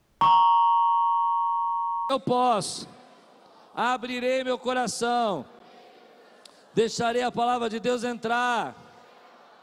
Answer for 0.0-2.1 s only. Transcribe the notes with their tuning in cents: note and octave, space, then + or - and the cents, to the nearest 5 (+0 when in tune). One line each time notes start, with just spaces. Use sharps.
A#5 +0 C#6 +0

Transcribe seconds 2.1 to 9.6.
eu posso. Abrirei meu coração. Deixarei a palavra de Deus entrar